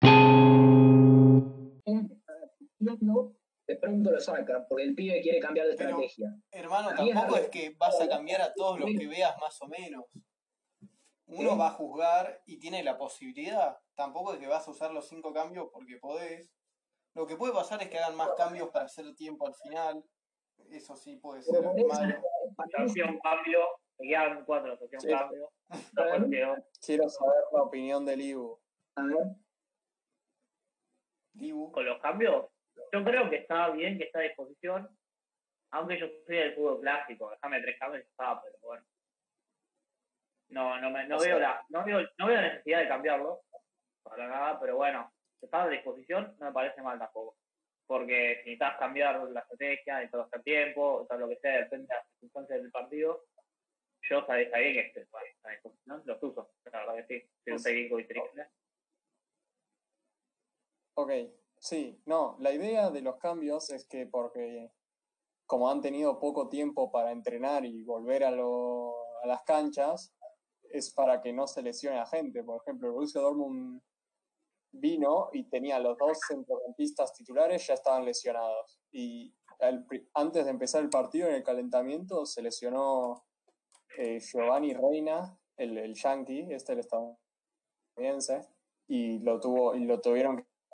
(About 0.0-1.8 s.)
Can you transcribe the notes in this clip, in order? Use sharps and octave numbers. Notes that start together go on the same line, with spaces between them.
C3 C4 G#4 A5